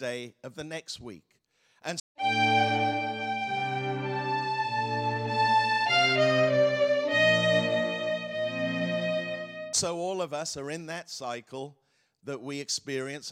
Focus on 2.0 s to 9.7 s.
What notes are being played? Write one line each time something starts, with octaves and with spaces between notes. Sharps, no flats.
A2 A3 D4 G5
G5
C3 G3 D4
A5
A#2 A3 D4
A5
C3 G3 C4 F5
D#5
D5
A#2 F3 A#3 D4 D#5
D#5
A#2 F3 C4 D#5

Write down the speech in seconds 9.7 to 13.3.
so all of us are in that cycle that we experience